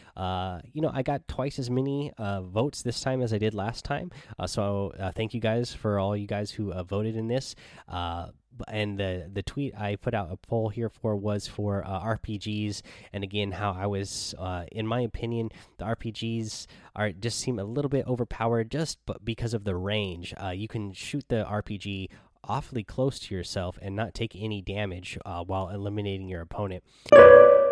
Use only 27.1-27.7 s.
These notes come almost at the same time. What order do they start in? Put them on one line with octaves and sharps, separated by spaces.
D5 C#5 B4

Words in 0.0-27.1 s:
Uh, you know, I got twice as many uh, votes this time as I did last time. Uh, so uh, thank you guys for all you guys who uh, voted in this. And the the tweet I put out a poll here for was for uh, RPGs, and again, how I was, uh, in my opinion, the RPGs are just seem a little bit overpowered just because of the range. Uh, you can shoot the RPG awfully close to yourself and not take any damage uh, while eliminating your opponent.